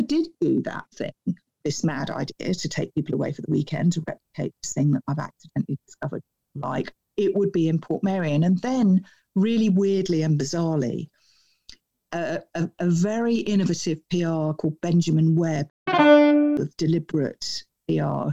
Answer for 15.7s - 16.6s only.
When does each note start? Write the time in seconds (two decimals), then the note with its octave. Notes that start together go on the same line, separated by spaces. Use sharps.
15.87 F#4
15.93 F4
15.99 D4